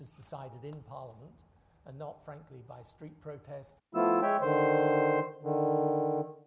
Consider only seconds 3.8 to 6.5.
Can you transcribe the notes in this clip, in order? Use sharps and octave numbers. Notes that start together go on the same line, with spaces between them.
F3 A3 B3 E4 F4 E6
G#3 C#5 E5 G5
D3 D#3 C5 C6
D3 D#3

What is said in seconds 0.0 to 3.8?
is decided in Parliament and not, frankly, by street protest